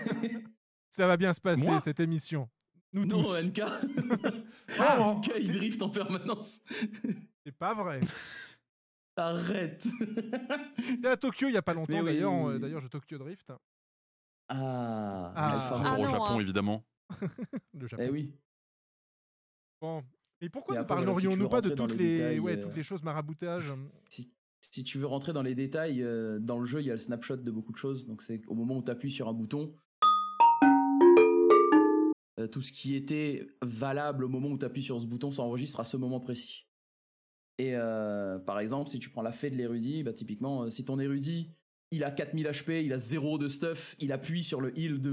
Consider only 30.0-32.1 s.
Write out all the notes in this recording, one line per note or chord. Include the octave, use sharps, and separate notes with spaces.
D#6
A#5
C#4
F4
A4
G#4
D#4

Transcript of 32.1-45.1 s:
euh, tout ce qui était valable au moment où tu appuies sur ce bouton s'enregistre à ce moment précis. Et euh, par exemple, si tu prends la fée de l'érudit, bah, typiquement, si ton érudit, il a 4000 HP, il a 0 de stuff, il appuie sur le heal de,